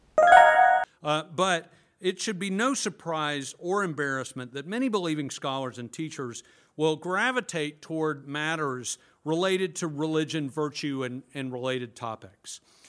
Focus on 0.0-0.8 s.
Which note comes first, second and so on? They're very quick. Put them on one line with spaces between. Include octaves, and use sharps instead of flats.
D#5 F5 G#6 F#5 A#5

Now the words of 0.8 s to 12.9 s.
Uh, but it should be no surprise or embarrassment that many believing scholars and teachers will gravitate toward matters related to religion, virtue, and, and related topics.